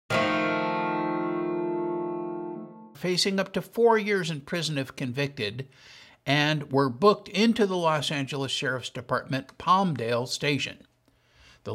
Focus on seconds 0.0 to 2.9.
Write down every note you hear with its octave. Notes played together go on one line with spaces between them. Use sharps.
D#3 F3 A3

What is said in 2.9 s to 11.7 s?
facing up to four years in prison if convicted and were booked into the Los Angeles Sheriff's Department Palmdale Station. The